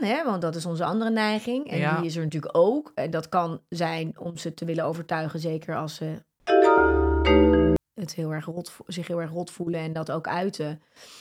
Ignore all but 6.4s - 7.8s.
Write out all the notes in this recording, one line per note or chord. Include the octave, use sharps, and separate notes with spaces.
E4 F#4 G4 A4 D#5 F5
A4 D5 A#5 D#6 F6
D2
A3 D#4 G4 B4 C#5
E3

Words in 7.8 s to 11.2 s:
het heel erg rot, zich heel erg rot voelen en dat ook uiten.